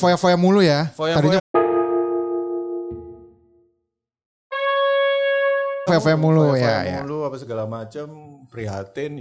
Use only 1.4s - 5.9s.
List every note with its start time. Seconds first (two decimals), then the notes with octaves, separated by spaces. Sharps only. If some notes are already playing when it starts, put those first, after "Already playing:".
1.54 F4 A4 A#4 E5 G#5 D#6
4.53 C#5